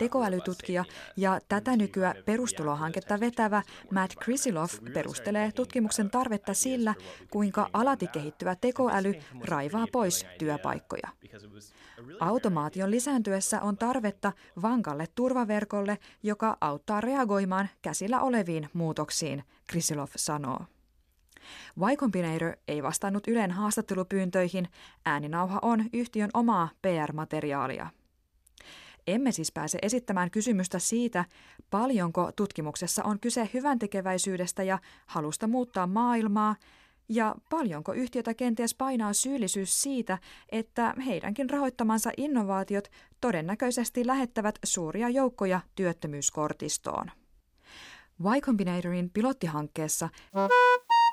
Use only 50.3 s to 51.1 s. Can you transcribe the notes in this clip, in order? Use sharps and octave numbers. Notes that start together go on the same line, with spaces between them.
G3
B4
A#5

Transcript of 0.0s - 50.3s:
tekoälytutkija ja tätä nykyä perustulohanketta vetävä Matt Krisilov perustelee tutkimuksen tarvetta sillä, kuinka alati kehittyvä tekoäly raivaa pois työpaikkoja. Automaation lisääntyessä on tarvetta vankalle turvaverkolle, joka auttaa reagoimaan käsillä oleviin muutoksiin, Krisilov sanoo. Combinator ei vastannut Ylen haastattelupyyntöihin, ääninauha on yhtiön omaa PR-materiaalia. Emme siis pääse esittämään kysymystä siitä, paljonko tutkimuksessa on kyse hyväntekeväisyydestä ja halusta muuttaa maailmaa, ja paljonko yhtiötä kenties painaa syyllisyys siitä, että heidänkin rahoittamansa innovaatiot todennäköisesti lähettävät suuria joukkoja työttömyyskortistoon. Y Combinatorin pilottihankkeessa